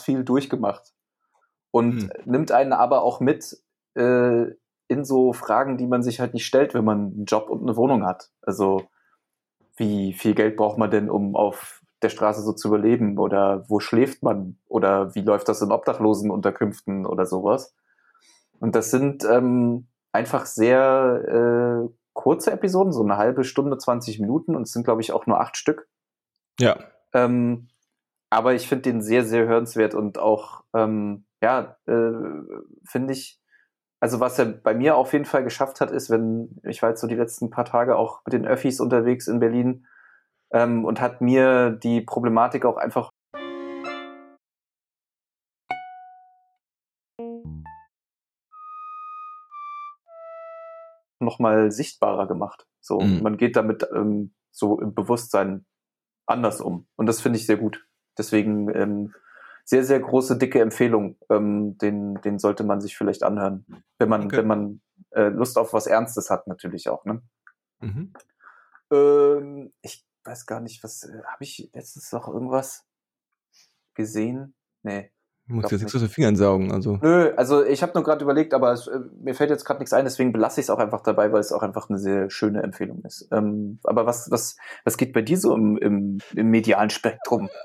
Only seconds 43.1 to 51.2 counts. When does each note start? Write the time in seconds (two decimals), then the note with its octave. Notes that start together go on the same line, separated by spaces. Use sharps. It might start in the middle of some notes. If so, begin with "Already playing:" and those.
43.34 C#4 F4 D5
43.84 D5 F5 E6
45.71 F#5
47.19 A#3
47.45 D#2
47.66 A5
48.54 D#6
49.52 D6
50.09 E5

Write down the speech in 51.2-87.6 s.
nochmal sichtbarer gemacht. So, mhm. man geht damit ähm, so im Bewusstsein anders um. Und das finde ich sehr gut. Deswegen ähm, sehr, sehr große, dicke Empfehlung. Ähm, den, den sollte man sich vielleicht anhören, wenn man, okay. wenn man äh, Lust auf was Ernstes hat, natürlich auch. Ne? Mhm. Ähm, ich weiß gar nicht, was äh, habe ich letztens noch irgendwas gesehen? Nee. Du musst jetzt nichts aus den Fingern saugen, also. Nö, also ich habe nur gerade überlegt, aber es, äh, mir fällt jetzt gerade nichts ein, deswegen belasse ich es auch einfach dabei, weil es auch einfach eine sehr schöne Empfehlung ist. Ähm, aber was, was, was geht bei dir so im, im, im medialen Spektrum?